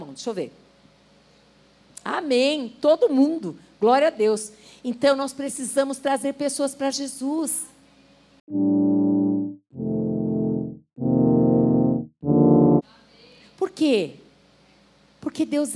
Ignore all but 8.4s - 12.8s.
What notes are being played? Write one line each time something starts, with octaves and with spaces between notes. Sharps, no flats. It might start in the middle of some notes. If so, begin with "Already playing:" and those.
A2 G3 D4
F2 C3 D#3 A3
F2 C3 D#3 A#3
D#2 D3 F3 A#3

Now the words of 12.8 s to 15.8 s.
Por quê? Porque Deus